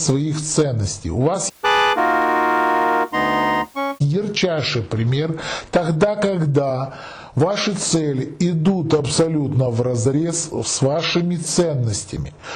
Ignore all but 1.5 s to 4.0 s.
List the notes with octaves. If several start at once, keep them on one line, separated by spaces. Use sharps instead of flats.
G#4 B4 A5 D6 F#6
A#3 D#4 F4 F#4 A#4
D2 B3 D#4 A#5 C6
C#4 C#6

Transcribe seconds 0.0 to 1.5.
своих ценностей. У вас